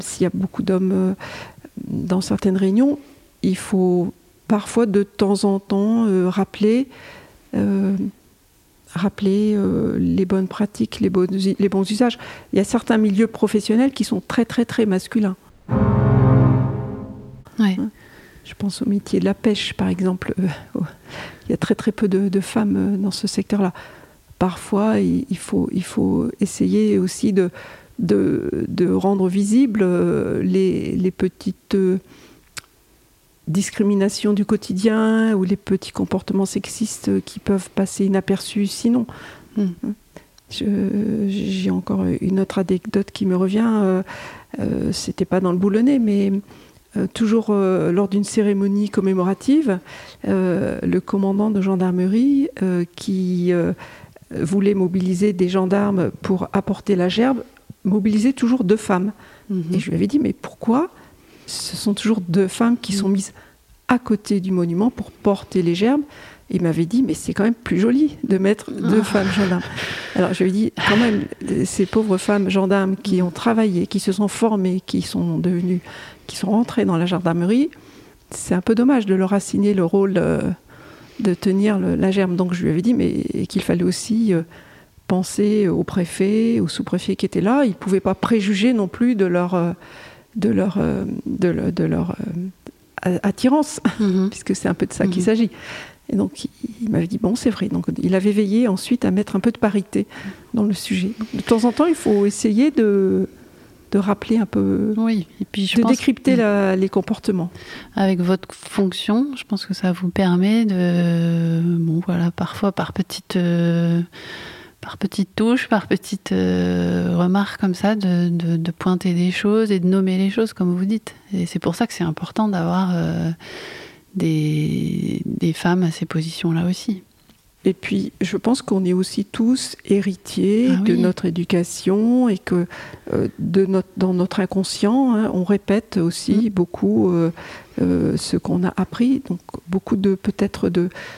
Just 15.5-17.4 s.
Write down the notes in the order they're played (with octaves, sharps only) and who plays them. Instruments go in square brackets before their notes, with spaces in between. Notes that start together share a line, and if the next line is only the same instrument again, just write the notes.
[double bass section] C2 F#2 A2 C3 G#3